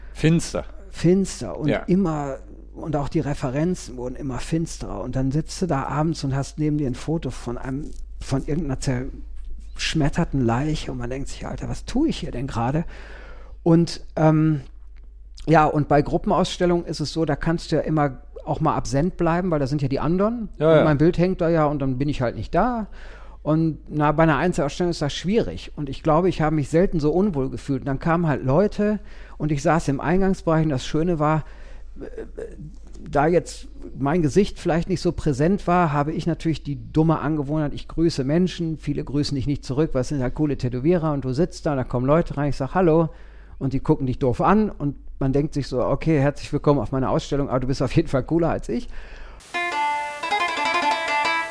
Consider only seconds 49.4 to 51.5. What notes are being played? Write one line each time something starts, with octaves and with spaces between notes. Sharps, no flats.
F4
D4
E4
G#4
F4
E4
D4
E4
F4
D4
E4
D4
E4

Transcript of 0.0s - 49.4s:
Finster. finster und Ja. immer und auch die Referenzen wurden immer finsterer und dann sitzt du da abends und hast neben dir ein Foto von einem von irgendeiner zerschmetterten Leiche und man denkt sich Alter was tue ich hier denn gerade und ähm, ja und bei Gruppenausstellungen ist es so da kannst du ja immer auch mal absent bleiben weil da sind ja die anderen Ja, ja. mein Bild hängt da ja und dann bin ich halt nicht da und na, bei einer Einzelausstellung ist das schwierig. Und ich glaube, ich habe mich selten so unwohl gefühlt. Und dann kamen halt Leute und ich saß im Eingangsbereich und das Schöne war, da jetzt mein Gesicht vielleicht nicht so präsent war, habe ich natürlich die dumme Angewohnheit, ich grüße Menschen, viele grüßen dich nicht zurück, weil es sind halt coole Tätowierer und du sitzt da, da kommen Leute rein, ich sage Hallo und die gucken dich doof an und man denkt sich so, okay, herzlich willkommen auf meiner Ausstellung, aber du bist auf jeden Fall cooler als ich.